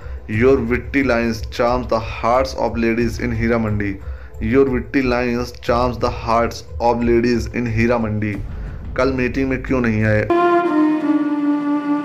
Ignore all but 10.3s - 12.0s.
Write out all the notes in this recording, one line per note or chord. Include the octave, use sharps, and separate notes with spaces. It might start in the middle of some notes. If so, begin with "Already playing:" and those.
Already playing: F4
D#4
D4